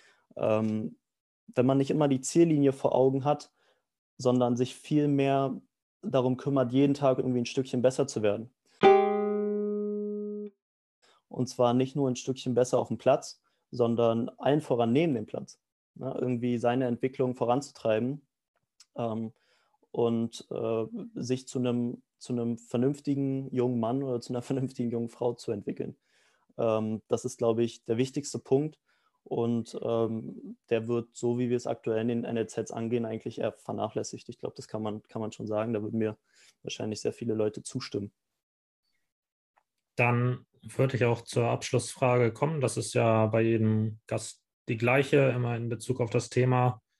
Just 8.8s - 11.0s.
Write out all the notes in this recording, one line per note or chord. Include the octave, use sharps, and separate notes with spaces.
G#3 G4